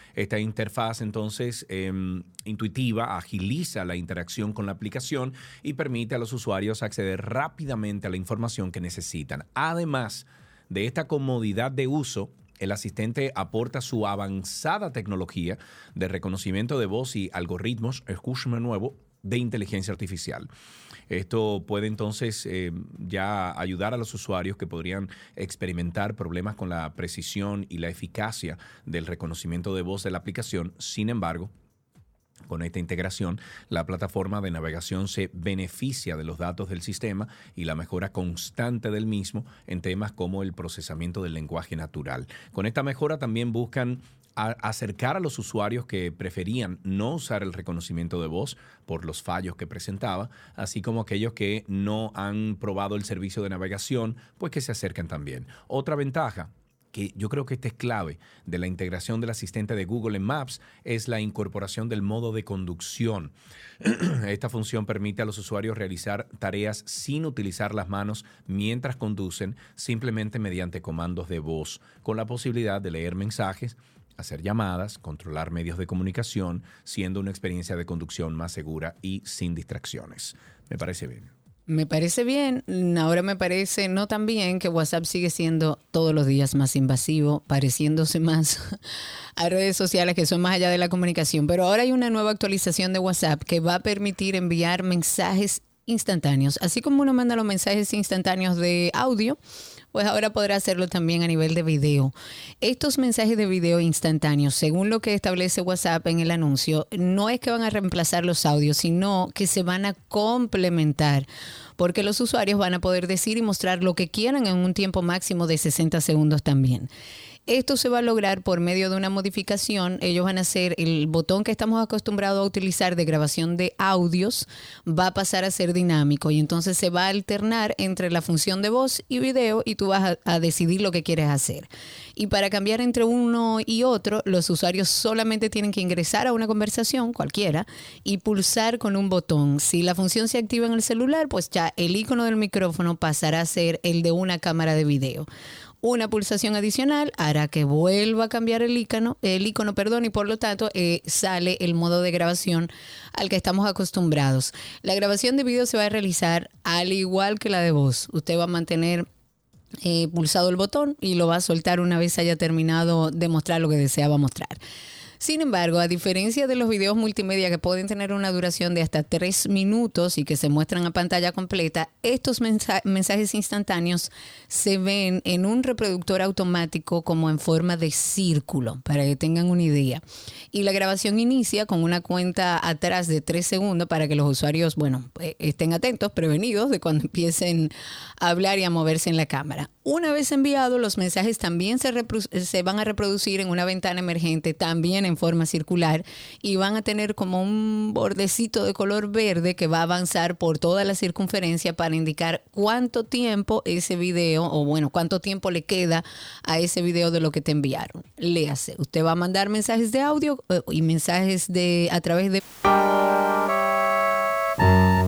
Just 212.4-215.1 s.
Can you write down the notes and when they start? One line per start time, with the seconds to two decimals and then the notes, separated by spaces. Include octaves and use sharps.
212.64 G3 G#3 D4 A#4 G5 D6
213.48 C#5 E5
214.59 F#2 A5 A#5